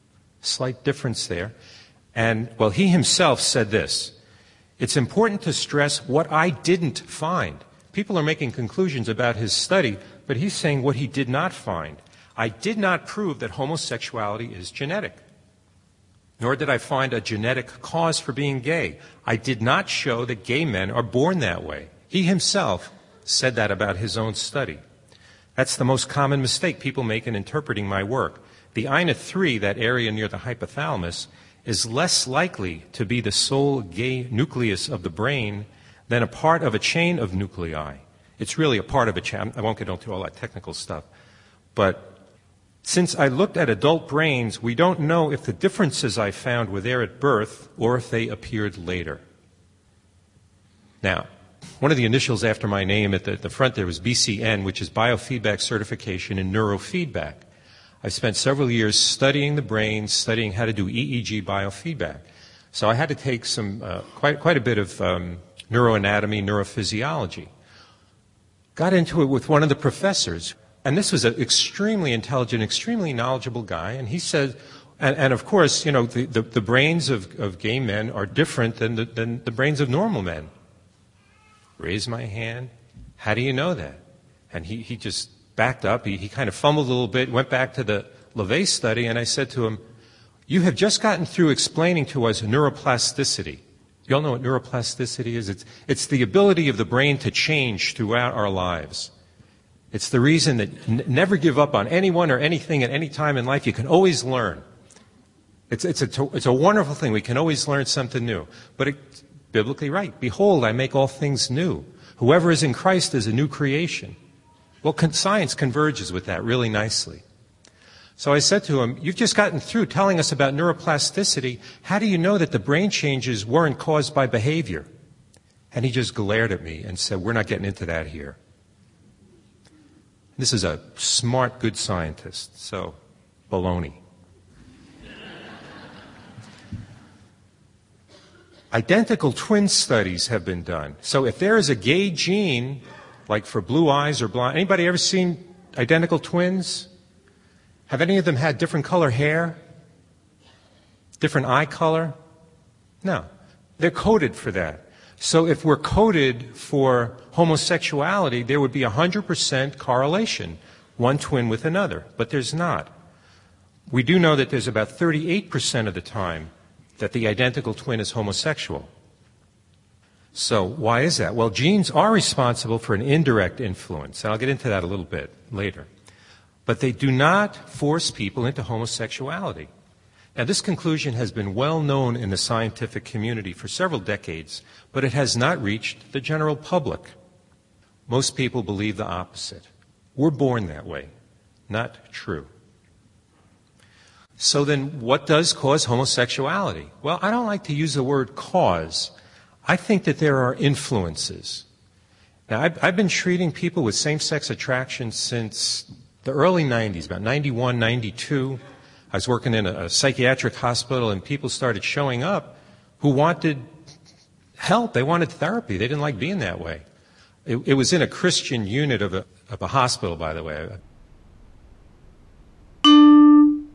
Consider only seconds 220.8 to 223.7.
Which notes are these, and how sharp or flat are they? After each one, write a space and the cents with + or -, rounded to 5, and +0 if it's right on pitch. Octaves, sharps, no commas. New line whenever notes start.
D4 +15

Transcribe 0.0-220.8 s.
Slight difference there. And, well, he himself said this It's important to stress what I didn't find. People are making conclusions about his study, but he's saying what he did not find. I did not prove that homosexuality is genetic, nor did I find a genetic cause for being gay. I did not show that gay men are born that way. He himself said that about his own study. That's the most common mistake people make in interpreting my work. The INA 3, that area near the hypothalamus, is less likely to be the sole gay nucleus of the brain than a part of a chain of nuclei. It's really a part of a chain. I won't get into all that technical stuff. But since I looked at adult brains, we don't know if the differences I found were there at birth or if they appeared later. Now, one of the initials after my name at the, the, front there was BCN, which is Biofeedback Certification in Neurofeedback. I've spent several years studying the brain, studying how to do EEG biofeedback. So I had to take some, uh, quite, quite a bit of um, neuroanatomy, neurophysiology. Got into it with one of the professors, and this was an extremely intelligent, extremely knowledgeable guy, and he said, and, and of course, you know, the, the, the brains of, of, gay men are different than the, than the brains of normal men. Raise my hand. How do you know that? And he, he just backed up. He, he kind of fumbled a little bit, went back to the LeVay study, and I said to him, You have just gotten through explaining to us neuroplasticity. You all know what neuroplasticity is? It's, it's the ability of the brain to change throughout our lives. It's the reason that n- never give up on anyone or anything at any time in life. You can always learn. It's, it's, a, it's a wonderful thing. We can always learn something new. But it's biblically right. Behold, I make all things new. Whoever is in Christ is a new creation. Well, con- science converges with that really nicely. So I said to him, You've just gotten through telling us about neuroplasticity. How do you know that the brain changes weren't caused by behavior? And he just glared at me and said, We're not getting into that here. This is a smart, good scientist, so baloney. Identical twin studies have been done. So if there is a gay gene, like for blue eyes or blonde, anybody ever seen identical twins? Have any of them had different color hair? Different eye color? No. They're coded for that. So if we're coded for homosexuality, there would be 100% correlation, one twin with another, but there's not. We do know that there's about 38% of the time that the identical twin is homosexual. So why is that? Well, genes are responsible for an indirect influence, and I'll get into that a little bit later. But they do not force people into homosexuality. Now, this conclusion has been well known in the scientific community for several decades, but it has not reached the general public. Most people believe the opposite. We're born that way. Not true. So then, what does cause homosexuality? Well, I don't like to use the word cause. I think that there are influences. Now, I've, I've been treating people with same sex attraction since the early 90s, about 91, 92. I was working in a, a psychiatric hospital and people started showing up who wanted help. They wanted therapy. They didn't like being that way. It, it was in a Christian unit of a, of a hospital, by the way.